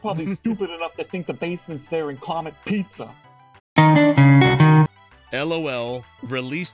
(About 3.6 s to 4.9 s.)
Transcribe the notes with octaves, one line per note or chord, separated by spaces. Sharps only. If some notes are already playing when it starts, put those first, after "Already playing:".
D#3 D#4
D4
C#3
C2 F#4
D#3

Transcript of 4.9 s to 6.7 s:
LOL. Release